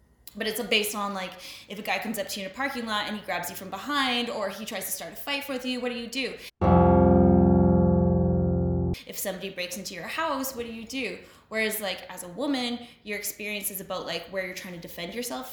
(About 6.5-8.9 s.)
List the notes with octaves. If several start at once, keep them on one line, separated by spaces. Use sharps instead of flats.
C2 F2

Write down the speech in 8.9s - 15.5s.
if somebody breaks into your house what do you do whereas like as a woman your experiences about like where you're trying to defend yourself